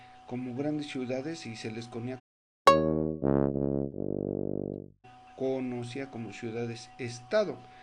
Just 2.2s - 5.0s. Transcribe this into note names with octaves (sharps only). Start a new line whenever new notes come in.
D#2 C#5
C#2
C#2
G1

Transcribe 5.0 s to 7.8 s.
conocía como ciudades-estado.